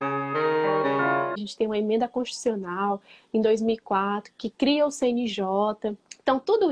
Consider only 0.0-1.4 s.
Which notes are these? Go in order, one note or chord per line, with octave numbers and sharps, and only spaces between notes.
C#3 G#4
D#3
G3 C#5
C#3
E4 F4